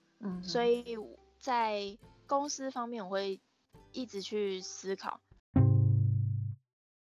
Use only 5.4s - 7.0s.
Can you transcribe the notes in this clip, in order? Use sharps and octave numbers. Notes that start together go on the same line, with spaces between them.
G#2 C3 C4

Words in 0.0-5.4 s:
嗯，所以在公司方面，我会一直去思考。